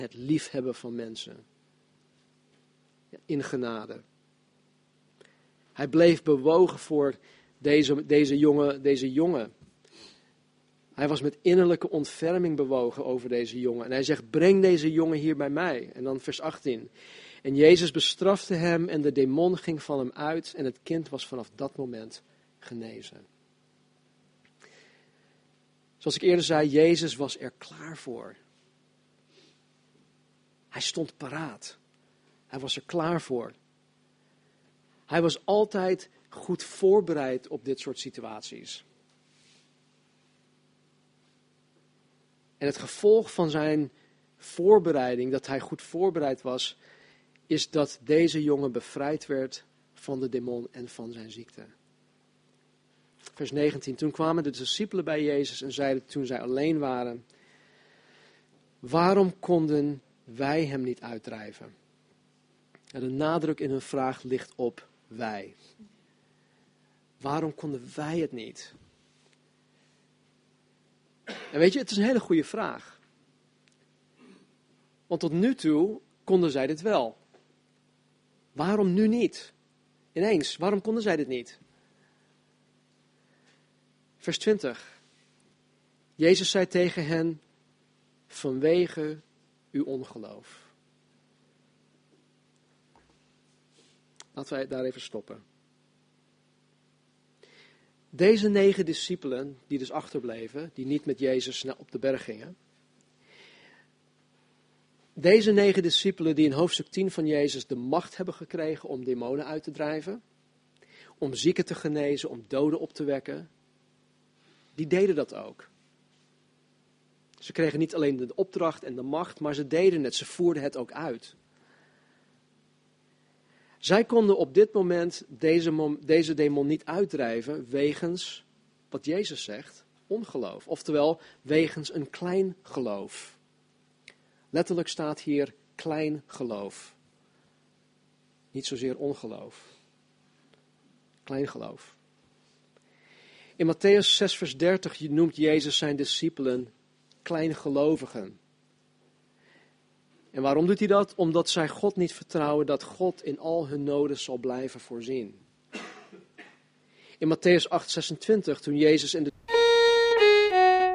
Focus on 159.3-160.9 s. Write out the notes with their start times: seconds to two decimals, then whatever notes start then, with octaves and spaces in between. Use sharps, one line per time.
159.50 A#4
160.18 G#4
160.52 F#4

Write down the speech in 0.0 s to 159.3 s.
het liefhebben van mensen. In genade. Hij bleef bewogen voor deze, deze, jongen, deze jongen hij was met innerlijke ontferming bewogen over deze jongen. En hij zegt, breng deze jongen hier bij mij. En dan vers 18. En Jezus bestrafte hem en de demon ging van hem uit en het kind was vanaf dat moment genezen. Zoals ik eerder zei, Jezus was er klaar voor. Hij stond paraat. Hij was er klaar voor. Hij was altijd goed voorbereid op dit soort situaties. En het gevolg van zijn voorbereiding, dat hij goed voorbereid was, is dat deze jongen bevrijd werd van de demon en van zijn ziekte. Vers 19. Toen kwamen de discipelen bij Jezus en zeiden toen zij alleen waren: Waarom konden wij hem niet uitdrijven? En de nadruk in hun vraag ligt op wij. Waarom konden wij het niet? En weet je, het is een hele goede vraag. Want tot nu toe konden zij dit wel. Waarom nu niet? Ineens, waarom konden zij dit niet? Vers 20. Jezus zei tegen hen: Vanwege uw ongeloof. Laten wij daar even stoppen. Deze negen discipelen, die dus achterbleven, die niet met Jezus op de berg gingen. Deze negen discipelen die in hoofdstuk 10 van Jezus de macht hebben gekregen om demonen uit te drijven, om zieken te genezen, om doden op te wekken, die deden dat ook. Ze kregen niet alleen de opdracht en de macht, maar ze deden het, ze voerden het ook uit. Zij konden op dit moment deze, deze demon niet uitdrijven wegens, wat Jezus zegt, ongeloof. Oftewel, wegens een klein geloof. Letterlijk staat hier klein geloof. Niet zozeer ongeloof. Klein geloof. In Matthäus 6, vers 30 noemt Jezus zijn discipelen kleingelovigen. En waarom doet hij dat? Omdat zij God niet vertrouwen dat God in al hun noden zal blijven voorzien. In Matthäus 8:26, toen Jezus en de